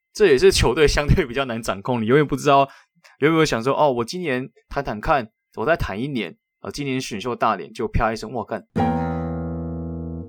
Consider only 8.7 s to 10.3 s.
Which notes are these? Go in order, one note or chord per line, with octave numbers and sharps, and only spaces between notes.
E2 A#3 A#4 C#5 G5